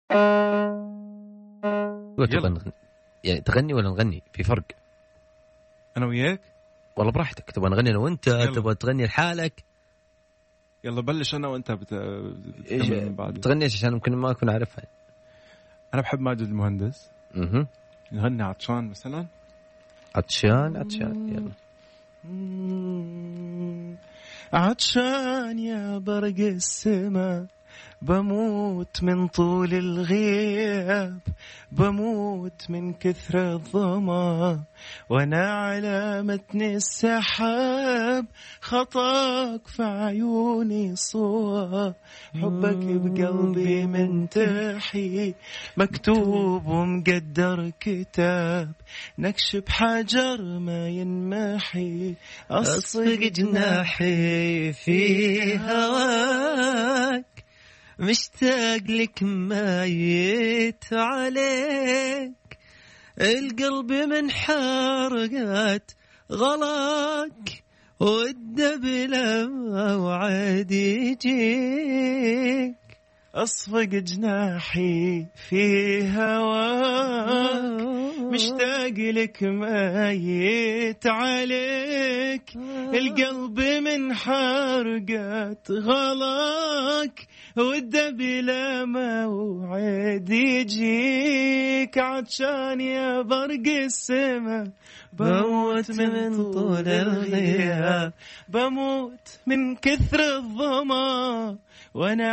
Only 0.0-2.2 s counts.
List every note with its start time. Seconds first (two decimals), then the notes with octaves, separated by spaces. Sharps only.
0.10 G#3
1.63 G#3